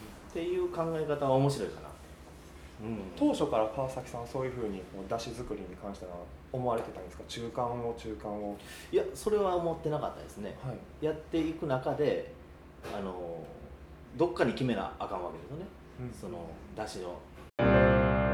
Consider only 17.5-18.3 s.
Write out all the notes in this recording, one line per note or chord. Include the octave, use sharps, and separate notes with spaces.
C2 A#2 D5
C5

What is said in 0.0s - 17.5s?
ていう考え方は面白いかな、うん、当初から川崎さんはそういうふうにこう出汁作りに関しては思われてたんですか？中間を中間を。いやそれは思ってなかったですね、はい。やっていく中であのどっかに決めなあかんわけですよね、うん。そのだしの